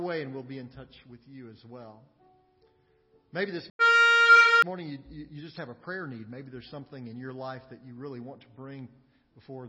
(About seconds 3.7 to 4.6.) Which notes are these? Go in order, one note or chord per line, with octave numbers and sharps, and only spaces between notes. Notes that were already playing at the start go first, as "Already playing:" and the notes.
A#4
A#4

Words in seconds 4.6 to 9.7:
morning you, you just have a prayer need. Maybe there's something in your life that you really want to bring before